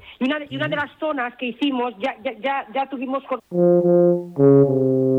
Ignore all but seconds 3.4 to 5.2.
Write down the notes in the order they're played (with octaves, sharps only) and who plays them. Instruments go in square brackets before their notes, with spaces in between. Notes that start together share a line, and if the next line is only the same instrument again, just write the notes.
[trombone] F3
F3
C#3
C3